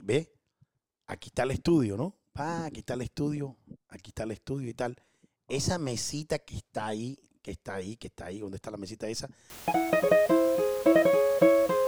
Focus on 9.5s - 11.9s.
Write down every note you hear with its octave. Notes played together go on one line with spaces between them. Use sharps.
G#5
E4 F#5
D#5
G#4 C#5
D#5
E4 C5
G#4
E4 C#5
D#5
C#5
G#4
E4 C#5
G#4 C5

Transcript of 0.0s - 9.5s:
¿Ve? Aquí está el estudio, ¿no? Ah, aquí está el estudio. Aquí está el estudio y tal. Esa mesita que está ahí, que está ahí, que está ahí, ¿dónde está la mesita esa?